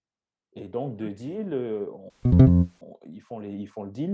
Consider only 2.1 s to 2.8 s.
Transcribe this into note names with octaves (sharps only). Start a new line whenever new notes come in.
B2
F2
C3
F2